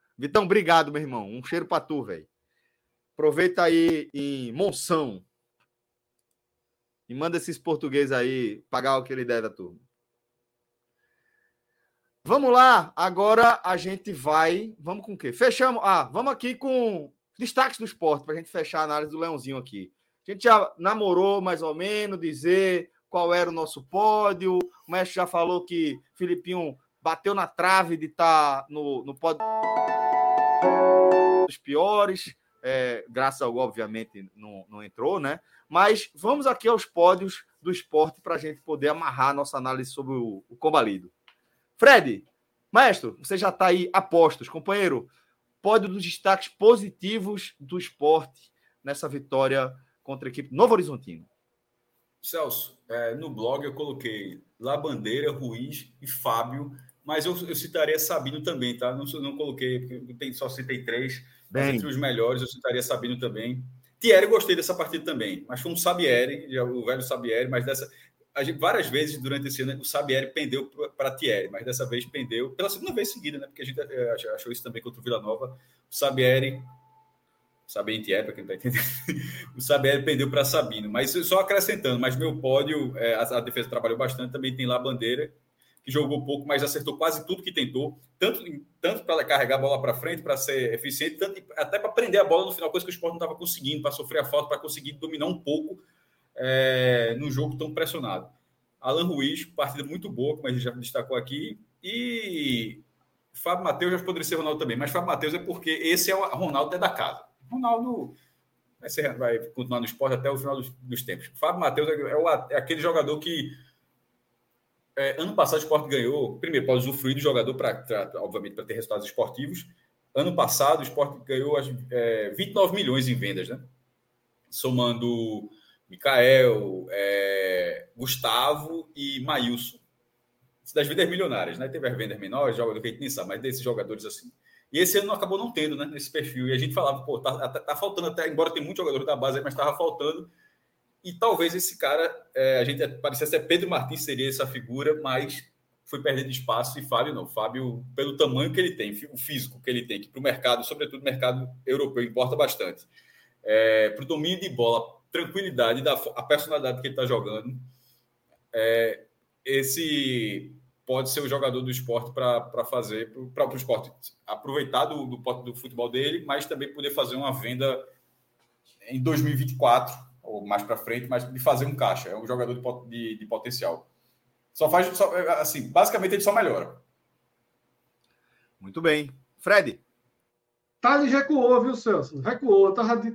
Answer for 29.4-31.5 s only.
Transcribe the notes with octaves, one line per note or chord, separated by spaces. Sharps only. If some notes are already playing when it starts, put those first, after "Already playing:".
Already playing: A3 E5 A5
B5
F#5
A5
B5
A5
F#3 C#4 E4 F#5
A5